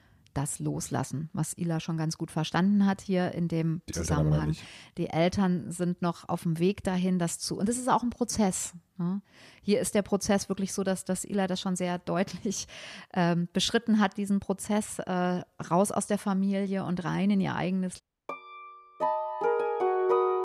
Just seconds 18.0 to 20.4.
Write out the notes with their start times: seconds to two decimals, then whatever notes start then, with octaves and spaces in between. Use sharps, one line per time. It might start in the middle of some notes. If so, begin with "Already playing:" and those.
18.29 D6
19.00 D#5 A5 B5
19.41 G#4 A#4
19.59 G#5
19.80 F#4 F#5
20.09 A#4 B5 D#6